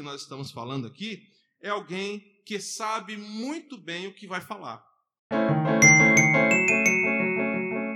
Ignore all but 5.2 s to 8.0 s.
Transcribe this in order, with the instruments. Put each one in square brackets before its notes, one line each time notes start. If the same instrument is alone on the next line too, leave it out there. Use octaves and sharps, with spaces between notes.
[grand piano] A3 C#4 E4 C5
D#3
A3 C#4 E4 C5
[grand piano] D#3 [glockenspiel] C7
[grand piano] A3 C#4 E4 C5
[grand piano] D#3 [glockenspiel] C#7
[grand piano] A3 C#4 E4 C5
[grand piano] F#3 [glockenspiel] E7
[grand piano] A3 C#4 [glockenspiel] D#7
[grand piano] F#3 [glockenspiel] C#7
[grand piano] A3 C#4
F#3
A3 C#4
F#3
A3 C#4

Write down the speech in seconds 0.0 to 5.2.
nós estamos falando aqui é alguém que sabe muito bem o que vai falar